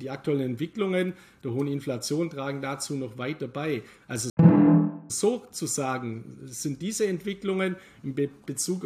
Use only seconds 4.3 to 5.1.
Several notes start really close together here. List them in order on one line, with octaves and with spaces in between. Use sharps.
E3 G#3 D4